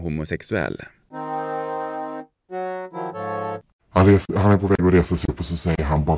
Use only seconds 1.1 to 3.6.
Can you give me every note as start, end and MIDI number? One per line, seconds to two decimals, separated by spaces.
1.11 2.20 51
1.11 2.20 60
1.11 2.20 63
2.51 2.85 54
2.51 2.85 66
2.93 3.10 51
2.93 3.10 53
2.93 3.10 54
2.93 3.10 64
3.14 3.55 44
3.14 3.55 53
3.14 3.55 69
3.14 3.55 73